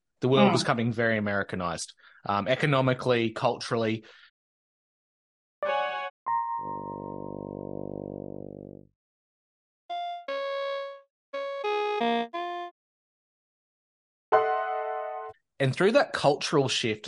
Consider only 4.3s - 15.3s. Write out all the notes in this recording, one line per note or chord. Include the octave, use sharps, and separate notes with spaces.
C#5 D5 F#5 G#5
A#5 C6
G1
F5
C#5
C#5
G#4
A#3
F4
A4 D#5 E5 F#5 C6 F#6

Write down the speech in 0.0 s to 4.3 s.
The world mm. was becoming very Americanized, um, economically, culturally.